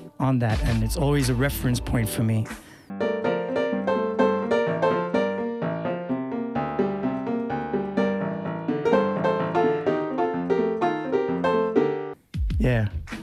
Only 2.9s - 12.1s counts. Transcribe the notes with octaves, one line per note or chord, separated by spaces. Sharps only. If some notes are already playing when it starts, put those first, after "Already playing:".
Already playing: G2
A3 A#4 D5
F3 A#4 D5
C4
A#4 D5
G2
A4 C5
A3
G2 A4 C5
A#3
A#4 D5
A1
A4 C5
F3
G2 A#4 D5
A#3
A1
F3
C3
A#3
D2
G3
C3
A#3
D2
G3
G2 A#4 D5
A1
A1
D3
A#4
G2 A4 C5
A1
A4 C5
A1
F4 A4
D3
D#3 D#4 G4
C4
F4 A4
F2
G4 A#4
A3
D#3 F4 A4
C4
G4 A#4
F2
A4 C5
A3
D3 G4 A#4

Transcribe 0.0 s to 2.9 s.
on that, and it's always a reference point for me.